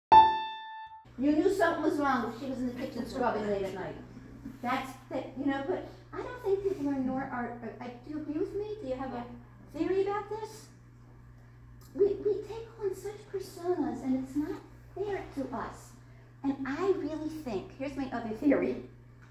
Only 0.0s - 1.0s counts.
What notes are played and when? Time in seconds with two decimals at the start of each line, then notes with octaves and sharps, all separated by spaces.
0.12 A5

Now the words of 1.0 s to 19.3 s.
You knew something was wrong if she was in the kitchen scrubbing late at night. That's, that, you know, but I don't think people are nor, are, are, I- do you agree with me? Do you have a theory about this? We, we take on such personas and it's not fair to us. And I really think, here's my other theory.